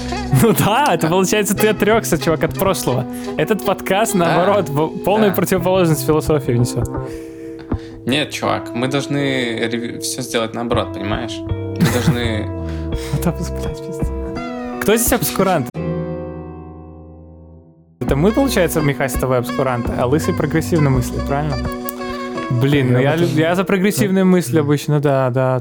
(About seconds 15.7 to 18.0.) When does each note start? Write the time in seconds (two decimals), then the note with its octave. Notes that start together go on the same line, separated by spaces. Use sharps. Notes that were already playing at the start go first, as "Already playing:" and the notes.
15.74 E2 D#3 F#4 G4 C5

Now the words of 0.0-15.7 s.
Ну да, это получается ты отрекся, чувак, от прошлого. Этот подкаст, наоборот, в- полную да. противоположность философии внесет. Нет, чувак, мы должны все сделать наоборот, понимаешь? Мы должны... Кто здесь обскурант?